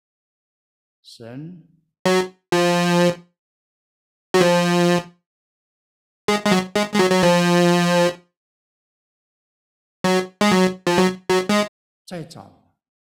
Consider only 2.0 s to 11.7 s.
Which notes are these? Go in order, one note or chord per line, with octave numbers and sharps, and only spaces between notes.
F#3
F3
F#3
F3
G#3
G#3
F#3
G#3
G#3
F#3
F#3
F3
F#3
G#3
F#3
F3
F#3
F#3
G#3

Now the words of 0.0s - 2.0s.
神